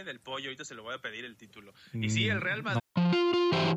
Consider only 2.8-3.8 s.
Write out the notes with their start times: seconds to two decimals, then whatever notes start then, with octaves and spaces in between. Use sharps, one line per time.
2.97 F3
3.13 F4
3.33 F4
3.52 E3 F#3 E4 G4 C5